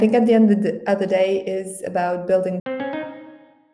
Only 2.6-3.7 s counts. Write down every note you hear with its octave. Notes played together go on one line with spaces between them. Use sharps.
C4
C#4
D#4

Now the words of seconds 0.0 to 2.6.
think at the end of the, of the day is about building